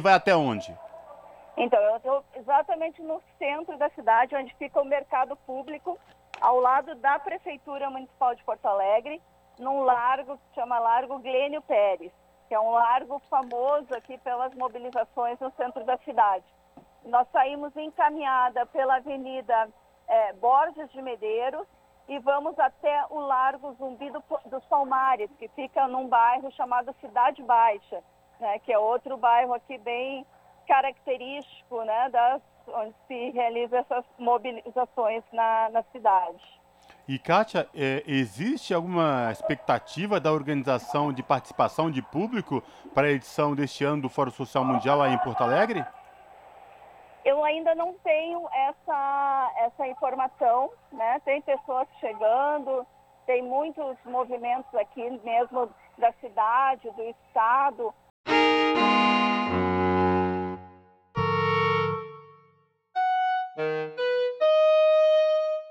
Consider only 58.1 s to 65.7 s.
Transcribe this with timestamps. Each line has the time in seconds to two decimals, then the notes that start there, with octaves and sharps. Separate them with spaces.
58.26 D#4 G#4 A#4
58.75 G#3 B3 F4
59.50 F#2
61.17 G#2 D3 F3 A4 A#4 C#6
62.96 F#5
63.57 D#3
63.98 B4
64.41 D#5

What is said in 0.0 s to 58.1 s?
vai até onde? Então, eu estou exatamente no centro da cidade, onde fica o mercado público, ao lado da Prefeitura Municipal de Porto Alegre, num largo que chama Largo Glênio Pérez, que é um largo famoso aqui pelas mobilizações no centro da cidade. Nós saímos encaminhada pela Avenida é, Borges de Medeiros e vamos até o Largo Zumbi do, dos Palmares, que fica num bairro chamado Cidade Baixa, né, que é outro bairro aqui bem característico, né, das, onde se realizam essas mobilizações na, na cidade. E, Kátia, é, existe alguma expectativa da organização de participação de público para a edição deste ano do Fórum Social Mundial aí em Porto Alegre? Eu ainda não tenho essa, essa informação, né? Tem pessoas chegando, tem muitos movimentos aqui mesmo da cidade, do estado,